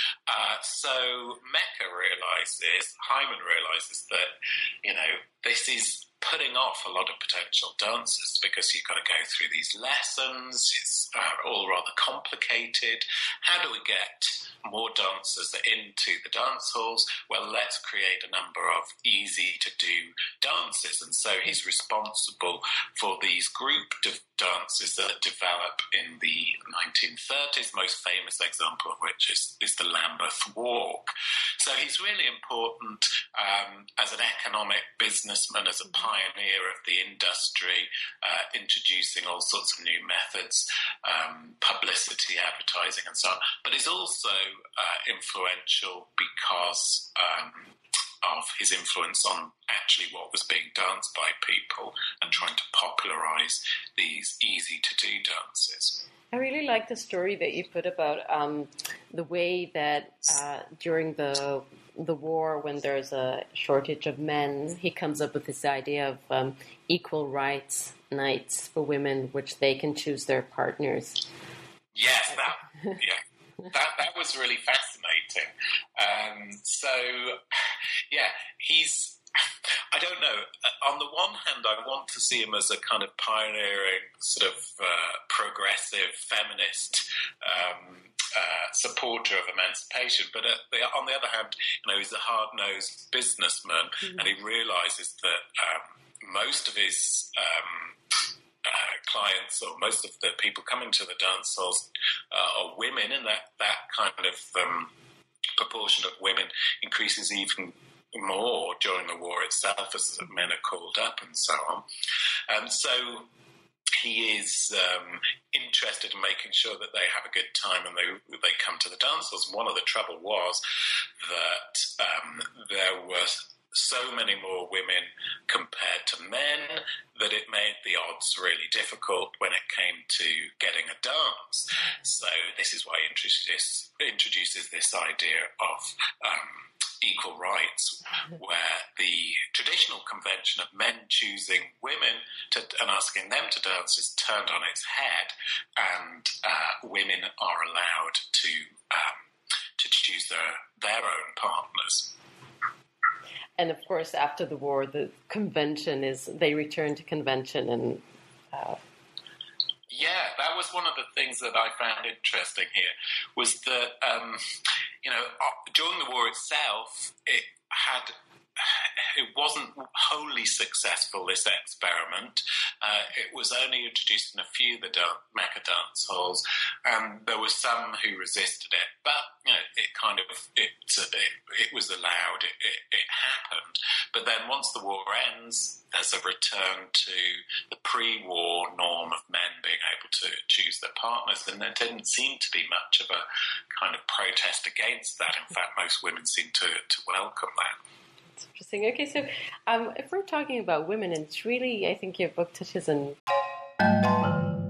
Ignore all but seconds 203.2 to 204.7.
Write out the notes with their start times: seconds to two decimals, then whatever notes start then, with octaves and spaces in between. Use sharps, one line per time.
203.27 C#5 F5 F#5 G#5 C6
203.79 G#2 F#3 G3 A3 D#5 G5
204.03 B4 E5 F#5 G#5 A5 C6
204.21 G2 D3 E3 F3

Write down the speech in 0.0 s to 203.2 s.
Uh, so Mecca realizes, Heimann realizes that, you know, this is putting off a lot of potential dancers because you've got to go through these lessons. It's uh, all rather complicated. How do we get more dancers into the dance halls? Well, let's create a number of easy to do dances. And so he's responsible for these group de- dances that develop in the 1930s, most famous example of which is, is the Lambeth Walk. So he's really important um, as an economic businessman, as a pioneer of the industry, uh, introducing all sorts of new methods, um, publicity, advertising, and so on. But he's also uh, influential because um, of his influence on actually what was being danced by people and trying to popularize these easy to do dances. I really like the story that you put about um, the way that uh, during the the war, when there's a shortage of men, he comes up with this idea of um, equal rights nights for women, which they can choose their partners. Yes, that yeah, that that was really fascinating. Um, so, yeah, he's I don't know. On the one hand, I want to see him as a kind of pioneering, sort of uh, progressive feminist um, uh, supporter of emancipation. But the, on the other hand, you know, he's a hard nosed businessman, mm-hmm. and he realizes that um, most of his um, uh, clients or most of the people coming to the dance halls uh, are women, and that that kind of um, proportion of women increases even more during the war itself as men are called up and so on. And so he is um, interested in making sure that they have a good time and they they come to the dance dances. One of the trouble was that um, there were so many more women compared to men that it made the odds really difficult when it came to getting a dance. So this is why introduces, introduces this idea of um, equal rights, where the traditional convention of men choosing women to, and asking them to dance is turned on its head, and uh, women are allowed to um, to choose their their own partners. And of course, after the war, the convention is they return to convention and. Uh, yeah, that was one of the things that I found interesting here was that um, you know uh, during the war itself, it had it wasn't wholly successful, this experiment. Uh, it was only introduced in a few of the dan- Mecca dance halls, and there were some who resisted it. But you know, it kind of it it, it was allowed. It, it, it happened. But then once the war ends, there's a return to the pre-war norm of men being able to choose their partners, and there didn't seem to be much of a kind of protest against that. In fact, most women seem to to welcome that interesting. Okay, so um, if we're talking about women, and it's really, I think your book touches on